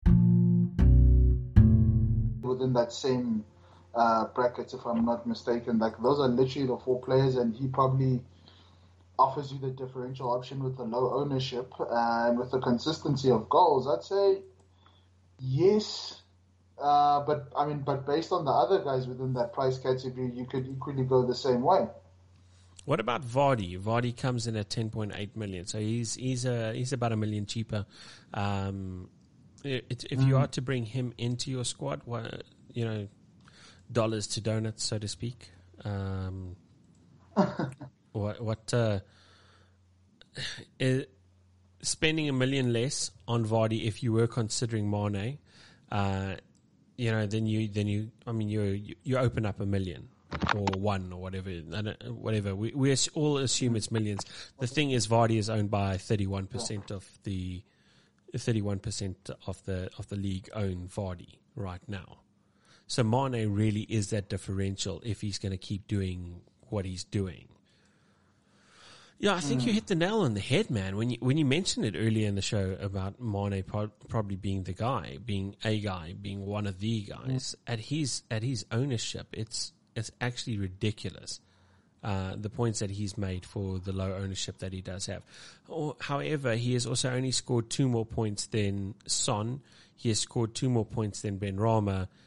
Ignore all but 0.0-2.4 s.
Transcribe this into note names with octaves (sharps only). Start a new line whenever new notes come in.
A#2 F3
B1 F#2
E1 A2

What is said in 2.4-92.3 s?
within that same uh, bracket, if I'm not mistaken? Like, those are literally the four players, and he probably offers you the differential option with the low ownership and with the consistency of goals, I'd say yes. Uh, but I mean, but based on the other guys within that price category, you could equally go the same way. What about Vardy? Vardy comes in at 10.8 million, so he's he's a he's about a million cheaper. Um, it, if you mm. are to bring him into your squad, what, you know, dollars to donuts, so to speak. Um, what what uh, spending a million less on Vardy if you were considering Mane, uh, you know, then you then you I mean you you open up a million or one or whatever whatever we we all assume it's millions. The thing is, Vardy is owned by thirty one percent of the thirty one percent of the of the league own Vardy right now. So Mane really is that differential if he's going to keep doing what he's doing. Yeah, I think mm. you hit the nail on the head, man. When you when you mentioned it earlier in the show about Mane pro- probably being the guy, being a guy, being one of the guys mm. at his at his ownership, it's it's actually ridiculous. Uh, the points that he's made for the low ownership that he does have. Or, however, he has also only scored two more points than Son. He has scored two more points than Benrahma,